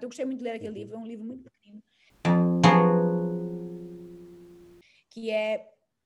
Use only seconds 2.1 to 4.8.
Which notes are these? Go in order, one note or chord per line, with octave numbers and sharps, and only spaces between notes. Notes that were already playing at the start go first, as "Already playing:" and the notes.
F2
F3 F#3 B3 F#4 G#4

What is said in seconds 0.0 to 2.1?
Eu gostei muito de ler aquele uhum. livro, é um livro muito pequeno,